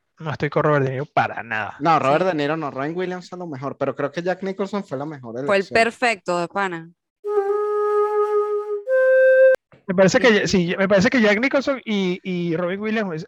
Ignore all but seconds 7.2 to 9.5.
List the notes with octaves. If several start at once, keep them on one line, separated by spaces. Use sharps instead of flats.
G#4
G4
G#4
C5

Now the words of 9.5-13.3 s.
Me parece Sí, que sí, sí, me parece que Jack Nicholson y, y Robin Williams,